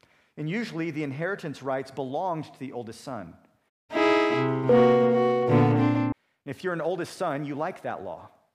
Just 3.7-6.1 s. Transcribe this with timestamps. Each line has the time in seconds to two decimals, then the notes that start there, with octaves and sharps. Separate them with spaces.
3.92 D#4 E4 G#4
4.35 C3
4.69 A#3 F#4 B4
5.12 F#4
5.47 A#2 D3 B3
5.78 C4 D4